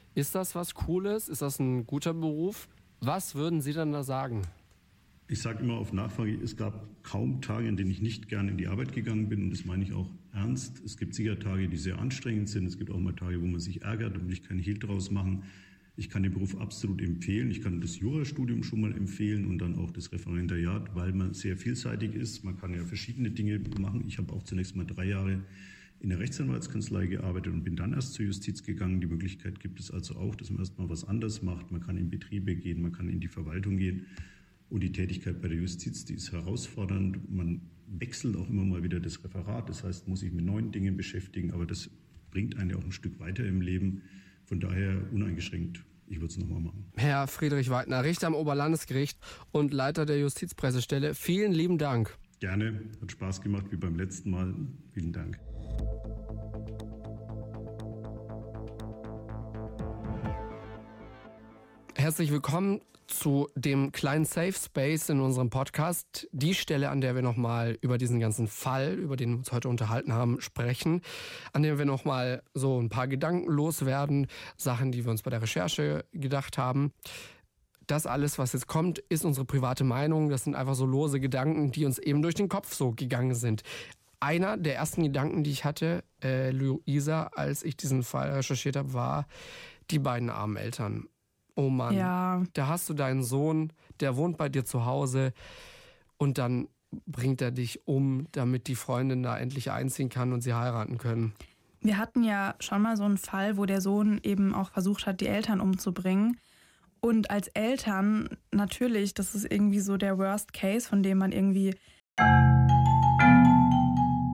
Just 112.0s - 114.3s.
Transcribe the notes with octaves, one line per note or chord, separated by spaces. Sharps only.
E2 C3 E3 A3 F#5
G#5
A5
G#5
C#3 F3 G#3 B3 G#5
A5
G5
G#5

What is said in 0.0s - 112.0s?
Ist das was Cooles? Ist das ein guter Beruf? Was würden Sie dann da sagen? Ich sage immer auf Nachfrage, es gab kaum Tage, in denen ich nicht gerne in die Arbeit gegangen bin und das meine ich auch ernst. Es gibt sicher Tage, die sehr anstrengend sind. Es gibt auch mal Tage, wo man sich ärgert und ich keinen Hehl draus machen. Ich kann den Beruf absolut empfehlen. Ich kann das Jurastudium schon mal empfehlen und dann auch das Referendariat, weil man sehr vielseitig ist. Man kann ja verschiedene Dinge machen. Ich habe auch zunächst mal drei Jahre in der Rechtsanwaltskanzlei gearbeitet und bin dann erst zur Justiz gegangen. Die Möglichkeit gibt es also auch, dass man erstmal was anderes macht. Man kann in Betriebe gehen, man kann in die Verwaltung gehen. Und die Tätigkeit bei der Justiz, die ist herausfordernd. Man wechselt auch immer mal wieder das Referat. Das heißt, muss sich mit neuen Dingen beschäftigen, aber das bringt einen ja auch ein Stück weiter im Leben. Von daher uneingeschränkt. Ich würde es nochmal machen. Herr Friedrich Weidner, Richter am Oberlandesgericht und Leiter der Justizpressestelle, vielen lieben Dank. Gerne, hat Spaß gemacht wie beim letzten Mal. Vielen Dank. Herzlich willkommen zu dem kleinen Safe Space in unserem Podcast. Die Stelle, an der wir nochmal über diesen ganzen Fall, über den wir uns heute unterhalten haben, sprechen. An der wir nochmal so ein paar Gedanken loswerden. Sachen, die wir uns bei der Recherche gedacht haben. Das alles, was jetzt kommt, ist unsere private Meinung. Das sind einfach so lose Gedanken, die uns eben durch den Kopf so gegangen sind. Einer der ersten Gedanken, die ich hatte, äh, Luisa, als ich diesen Fall recherchiert habe, war die beiden armen Eltern oh Mann, Ja. da hast du deinen Sohn, der wohnt bei dir zu Hause und dann bringt er dich um, damit die Freundin da endlich einziehen kann und sie heiraten können. Wir hatten ja schon mal so einen Fall, wo der Sohn eben auch versucht hat, die Eltern umzubringen. Und als Eltern, natürlich, das ist irgendwie so der Worst Case, von dem man irgendwie